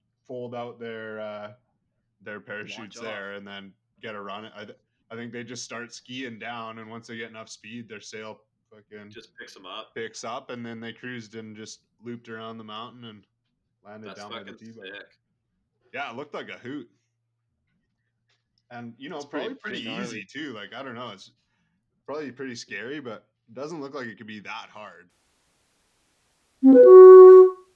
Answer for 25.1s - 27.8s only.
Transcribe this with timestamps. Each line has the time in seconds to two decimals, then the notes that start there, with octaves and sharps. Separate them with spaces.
26.63 C4
26.74 B4
26.85 F#4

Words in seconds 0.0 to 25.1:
fold out their uh, their parachutes off. there and then get a run. I I think they just start skiing down, and once they get enough speed, their sail fucking Just picks them up. picks up, and then they cruised and just looped around the mountain and landed That's down by the T-bar. sick. Yeah, it looked like a hoot. And you know, It's probably pretty- pretty, pretty easy too. Like I don't know, it's probably pretty scary, but it doesn't look like it could be that hard.